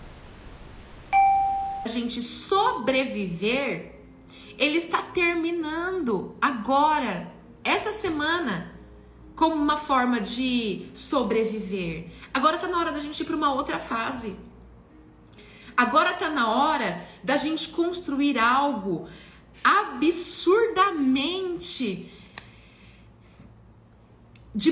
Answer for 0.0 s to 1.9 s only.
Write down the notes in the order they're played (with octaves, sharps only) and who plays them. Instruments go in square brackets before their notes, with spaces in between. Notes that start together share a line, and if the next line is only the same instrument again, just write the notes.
[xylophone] G5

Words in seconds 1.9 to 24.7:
gente sobreviver, ele está terminando agora, essa semana, como uma forma de sobreviver. Agora está na hora da gente ir para uma outra fase. Agora está na hora da gente construir algo absurdamente de